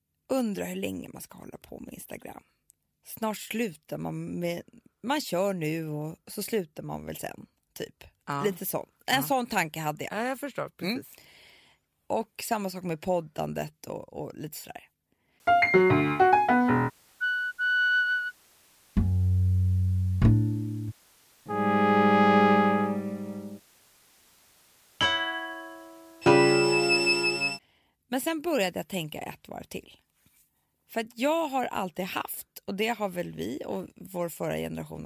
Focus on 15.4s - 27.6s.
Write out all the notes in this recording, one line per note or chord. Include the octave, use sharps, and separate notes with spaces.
F5
C7
F#3
D2
F#4
G#5
B3
E1
F#6
F#6
F#2
A2 D4
G#2 G3 G#4
E4 C#5 F#5 F#7
C#3 G3 F4 G#4 B4 E7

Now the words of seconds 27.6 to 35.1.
Men sen började jag tänka ett varv till. För att jag har alltid haft, och det har väl vi och vår förra generation